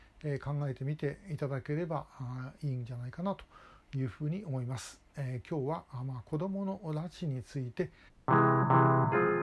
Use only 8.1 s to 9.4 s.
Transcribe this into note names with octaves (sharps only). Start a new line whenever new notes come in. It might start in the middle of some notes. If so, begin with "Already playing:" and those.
C3 E3 G#3
C3 E3 G#3
F3 G#3 C4 F4 G#4